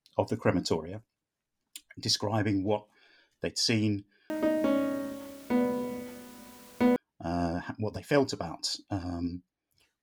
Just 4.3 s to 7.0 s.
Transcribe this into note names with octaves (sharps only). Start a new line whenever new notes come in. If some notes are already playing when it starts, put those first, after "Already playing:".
Already playing: D#4
D#4
C#4
B3
B3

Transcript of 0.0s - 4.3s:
of the crematoria, describing what they'd seen,